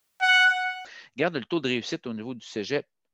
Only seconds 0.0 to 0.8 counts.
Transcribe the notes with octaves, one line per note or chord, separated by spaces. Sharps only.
F#5